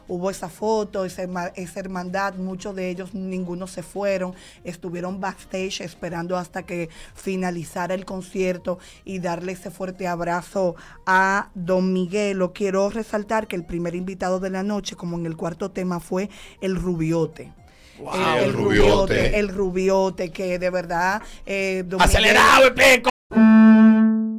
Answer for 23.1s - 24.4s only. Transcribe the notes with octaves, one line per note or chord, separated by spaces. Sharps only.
A3